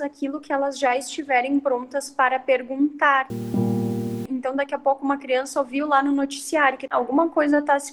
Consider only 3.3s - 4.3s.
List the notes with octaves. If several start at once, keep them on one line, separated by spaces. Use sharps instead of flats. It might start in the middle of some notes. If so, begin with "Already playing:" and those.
Already playing: A#2 G3
A#2 G3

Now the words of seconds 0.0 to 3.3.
aquilo que elas já estiverem prontas para perguntar.